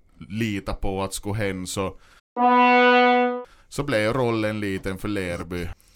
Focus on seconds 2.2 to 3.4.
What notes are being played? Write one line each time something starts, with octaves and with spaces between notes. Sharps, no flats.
B3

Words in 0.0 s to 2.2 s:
lita på att skulle hända så,